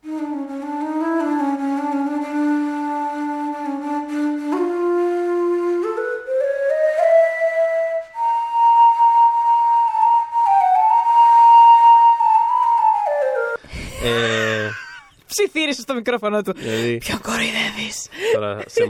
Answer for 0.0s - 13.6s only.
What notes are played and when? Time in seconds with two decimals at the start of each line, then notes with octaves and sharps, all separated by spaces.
0.04 D#4
0.19 D4
0.33 C#4
0.47 C#4
0.62 D4
0.81 D#4
1.01 E4
1.20 D4
1.40 C#4
1.58 C#4
1.78 D4
1.92 C#4
2.07 D4
2.21 D4
3.52 D4
3.66 C#4
3.81 D4
4.09 D4
4.38 D4
4.53 F#4
4.57 F4
5.84 A4
5.97 B4
6.27 C5
6.41 D5
6.44 C#5
6.70 D#5
6.99 F5
7.03 E5
8.15 A#5
9.31 A#5
9.88 A5
10.02 A#5
10.33 A#5
10.46 G5
10.61 F#5
10.76 A5
10.90 A#5
11.04 A#5
12.20 A5
12.35 A#5
12.49 B5
12.63 A#5
12.78 A5
12.93 G#5
13.07 D5
13.22 C5
13.36 A#4